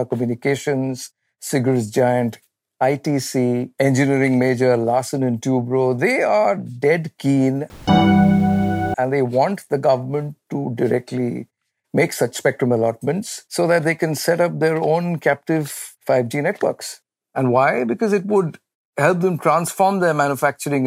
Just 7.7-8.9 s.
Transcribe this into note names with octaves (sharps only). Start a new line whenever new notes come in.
G2 E3 G3 F#5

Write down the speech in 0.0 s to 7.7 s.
Communications, cigarettes giant ITC, engineering major Larsen and Toubro, they are dead keen